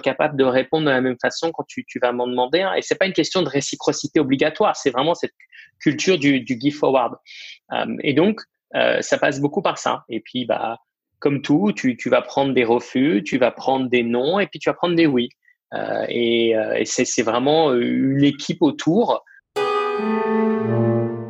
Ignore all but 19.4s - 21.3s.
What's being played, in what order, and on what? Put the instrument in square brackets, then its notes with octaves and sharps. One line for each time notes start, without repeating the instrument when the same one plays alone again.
[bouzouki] B3 G4 G#4
[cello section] A3
[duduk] A#2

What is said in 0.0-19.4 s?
capable de répondre de la même façon quand tu, tu vas m'en demander. Hein. Et c'est pas une question de réciprocité obligatoire, c'est vraiment cette culture du, du give forward. Euh, et donc, euh, ça passe beaucoup par ça. Et puis, bah, comme tout, tu, tu, vas prendre des refus, tu vas prendre des non et puis tu vas prendre des oui. Euh, et, euh, et c'est vraiment une équipe autour.